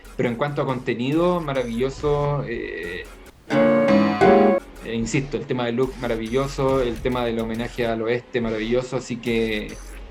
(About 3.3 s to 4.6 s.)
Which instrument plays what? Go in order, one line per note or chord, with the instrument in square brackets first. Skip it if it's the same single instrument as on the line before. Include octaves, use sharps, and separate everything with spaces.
[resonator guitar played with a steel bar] A#2 D3 F3 [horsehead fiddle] A#3 C#5
[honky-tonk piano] G#2 [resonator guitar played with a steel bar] E3 [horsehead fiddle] C#4
[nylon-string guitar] G#3 A#3 G4 [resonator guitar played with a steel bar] E4 F5 F#5 [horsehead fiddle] F4 C#5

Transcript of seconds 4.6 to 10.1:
eh, insisto, el tema de look maravilloso, el tema del homenaje al oeste maravilloso, así que